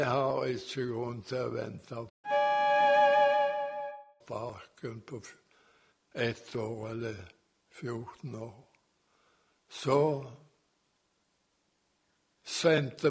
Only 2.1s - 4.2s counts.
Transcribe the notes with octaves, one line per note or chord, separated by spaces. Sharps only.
D5 G#5